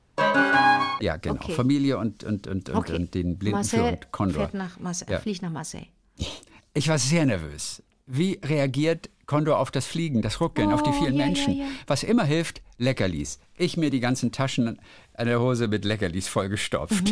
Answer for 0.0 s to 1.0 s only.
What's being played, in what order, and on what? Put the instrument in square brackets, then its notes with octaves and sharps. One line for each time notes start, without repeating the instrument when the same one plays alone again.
[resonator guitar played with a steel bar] G#3 C5 C#5 [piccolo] B5
[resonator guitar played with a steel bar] G3 C#4 [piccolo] F#6
[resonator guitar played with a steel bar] G2 C3 [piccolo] G#5
[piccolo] C#6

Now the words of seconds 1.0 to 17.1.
Ja, genau. Okay. Familie und, und, und, und, okay. und den Marcel Blindenführhund Condor. fährt nach Marseille, Ja. fliegt nach Marseille. Ich war sehr nervös. Wie reagiert Condor auf das Fliegen, das Ruckeln, auf die Oh, vielen ja, ja, Menschen? ja. Was immer hilft, Leckerlis. Ich mir die ganzen Taschen an der Hose mit Leckerlis vollgestopft.